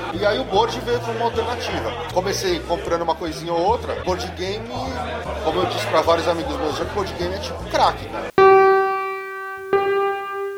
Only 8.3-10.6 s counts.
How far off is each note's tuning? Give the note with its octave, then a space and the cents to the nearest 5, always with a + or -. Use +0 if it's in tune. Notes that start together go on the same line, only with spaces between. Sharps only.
G4 -30
G4 +15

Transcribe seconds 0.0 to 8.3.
E aí o board veio como uma alternativa. Comecei comprando uma coisinha ou outra. Board game, como eu disse pra vários amigos meus, board game é tipo crack.